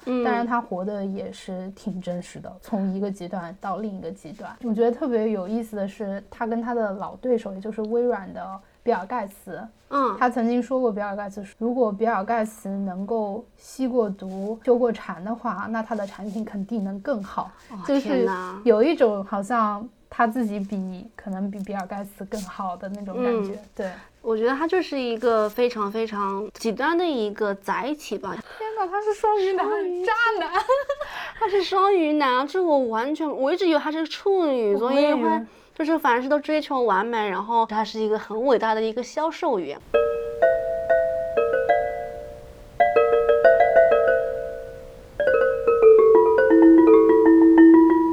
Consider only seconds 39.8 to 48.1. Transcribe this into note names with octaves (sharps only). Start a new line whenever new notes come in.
A#4 D5
C5 E5
C5 E5
A#4 D5
C5
D5 F5
D5 F5
A#4 D5
A#4 D5
A#4 D5
C5 E5
D5 F5
C5 E5
A#4 D5
C5
D5
C5
A#4
C5
A#4
A4
G4
F4
A4
C5
E4
E4
F4
A4
G4
F4
E4
E4
E4
F4
F4